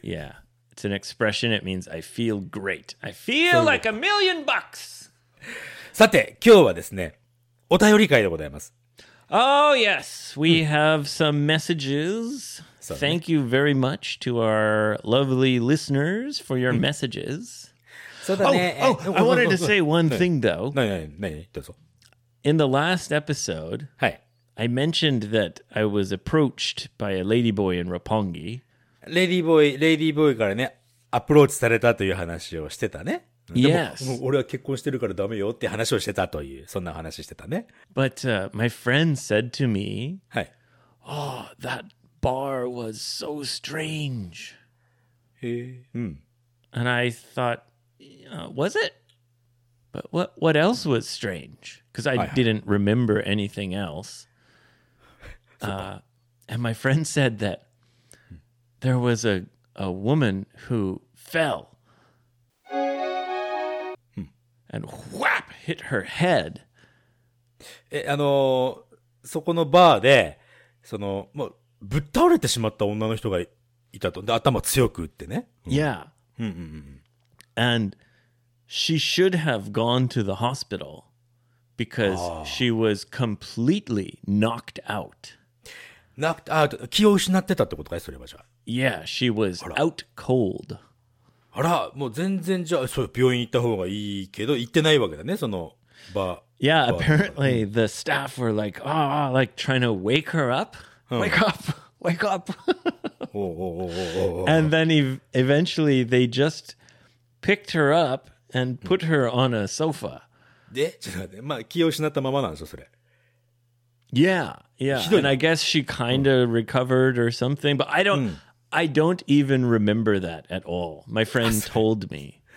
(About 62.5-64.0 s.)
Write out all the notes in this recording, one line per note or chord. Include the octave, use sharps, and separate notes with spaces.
C#4 G#4 C#5 F#5
F#4 D#5 F#5
F#4 D#5 G#5
D#4 F#4 D#5